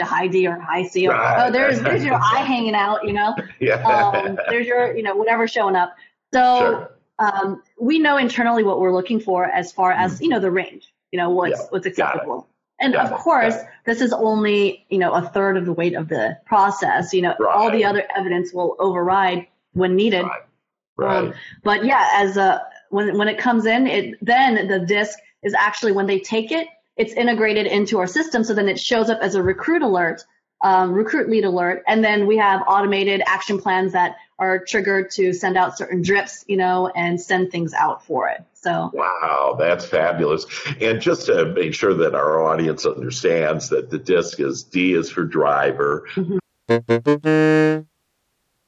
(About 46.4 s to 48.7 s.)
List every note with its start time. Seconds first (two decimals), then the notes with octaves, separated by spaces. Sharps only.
46.70 A#2
46.89 A#2
47.07 D3
47.25 D#3